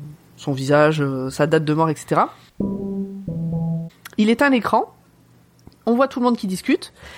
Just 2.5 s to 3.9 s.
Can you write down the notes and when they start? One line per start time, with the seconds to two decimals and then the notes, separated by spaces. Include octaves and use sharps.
2.60 G3
2.79 G3
3.27 E3
3.52 E3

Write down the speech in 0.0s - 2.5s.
son visage, euh, sa date de mort, etc.